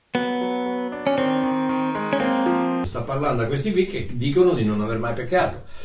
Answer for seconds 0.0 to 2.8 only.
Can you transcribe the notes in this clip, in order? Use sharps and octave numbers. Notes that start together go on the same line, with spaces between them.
F#3 B3
F#3
F#3
D4
C#4
D#3 C4
D#3
D#3
G#3
C#4
A#3 C4
F3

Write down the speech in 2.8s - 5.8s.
Sta parlando a questi qui che dicono di non aver mai peccato.